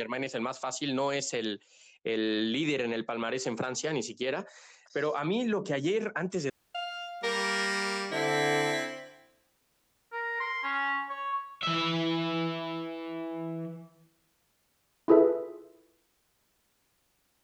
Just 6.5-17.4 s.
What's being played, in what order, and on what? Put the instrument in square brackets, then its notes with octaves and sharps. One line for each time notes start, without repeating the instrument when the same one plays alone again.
[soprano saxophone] F5
[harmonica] G3 A#3 [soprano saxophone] A#4
[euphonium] D3 [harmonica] C4 [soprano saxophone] E4
[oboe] A#4
C6
C#4
C#5
[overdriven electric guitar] E3 E5
[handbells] E4 F4 G#4 A4 B4 E5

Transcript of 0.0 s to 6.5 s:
Germain es el más fácil, no es el, el líder en el palmarés en Francia, ni siquiera. Pero a mí lo que ayer, antes de